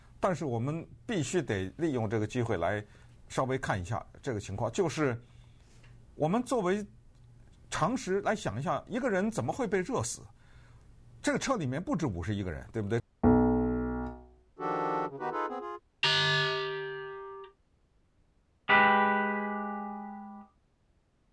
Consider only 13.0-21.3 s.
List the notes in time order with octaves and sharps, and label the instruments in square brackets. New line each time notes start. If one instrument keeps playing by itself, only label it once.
[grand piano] B1
[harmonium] D#3 F3 D4 F#4 G4 A4
C#3
D#3 B3 D#4 F#4 G4 B4
D#4 F4 G#4 A4 B4
B3 C4 G#4
F4 G#4
[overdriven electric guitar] G4 A#5
[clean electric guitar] G#3 G4 B4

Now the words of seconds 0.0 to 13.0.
但是我们必须得利用这个机会来稍微看一下这个情况，就是我们作为常识来想一下，一个人怎么会被热死？这个车里面不止五十一个人，对不对？